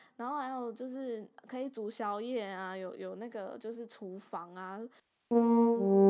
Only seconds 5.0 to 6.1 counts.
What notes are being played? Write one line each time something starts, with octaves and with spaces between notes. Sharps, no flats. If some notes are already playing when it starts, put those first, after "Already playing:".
A#3
G3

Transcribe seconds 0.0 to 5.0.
然后还有就是可以煮宵夜啊，有有那个就是厨房啊，